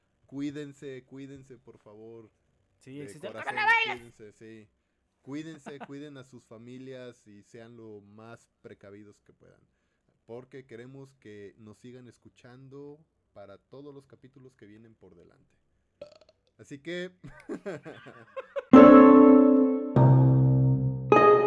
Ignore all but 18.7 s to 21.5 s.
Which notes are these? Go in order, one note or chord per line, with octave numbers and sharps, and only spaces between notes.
C4 D4 A4 C#5
C2
G#4 D#5